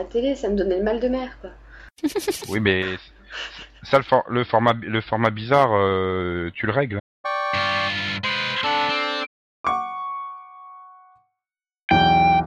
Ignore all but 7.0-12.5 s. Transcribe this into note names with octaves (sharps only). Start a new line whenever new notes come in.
D5 G5 C#6
G2 F4
G#3 B4 C5 C6
C4 D4 A4 F#5
C4
F#5 C#6 D6
B1 E2 G5